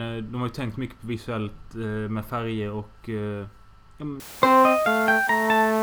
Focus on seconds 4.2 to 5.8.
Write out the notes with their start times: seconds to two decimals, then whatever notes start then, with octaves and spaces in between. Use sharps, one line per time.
4.43 C4 C5
4.65 D#5
4.86 A3 F5
5.08 G5
5.29 A3 A#5
5.50 A5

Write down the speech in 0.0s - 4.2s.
eh, De har ju tänkt mycket på visuellt med färger och... Ja,